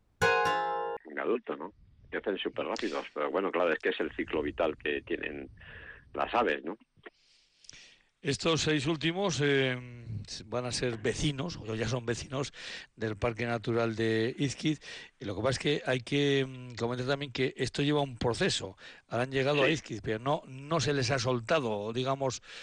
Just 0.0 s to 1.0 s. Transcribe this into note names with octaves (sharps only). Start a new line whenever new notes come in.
G#4 A#4 C5 F5 F#5 G#5
F4 E5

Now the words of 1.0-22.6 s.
adulto, ¿no? Que hacen súper rápidos, pero bueno, claro, es que es el ciclo vital que tienen las aves, ¿no? Estos seis últimos eh, van a ser vecinos, o ya son vecinos, del Parque Natural de Izquiz. Y lo que pasa es que hay que mm, comentar también que esto lleva un proceso. Han llegado a Izquiz, pero no, no se les ha soltado, digamos,